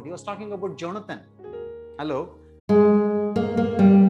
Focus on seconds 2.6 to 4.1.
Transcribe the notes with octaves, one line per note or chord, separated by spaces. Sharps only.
G#3
A#3
A#3
G3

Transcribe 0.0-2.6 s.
He was talking about Jonathan. Hello?